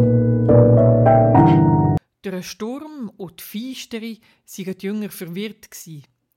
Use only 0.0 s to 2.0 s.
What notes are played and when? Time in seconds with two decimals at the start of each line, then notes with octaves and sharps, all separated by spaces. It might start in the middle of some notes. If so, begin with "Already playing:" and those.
Already playing: B1 A#2 A#3 B4
0.49 B1 A#2 A#3 B4 D5
0.77 C#5 E5
1.06 E5 G5
1.34 G1 G2 E3 F#5 A#5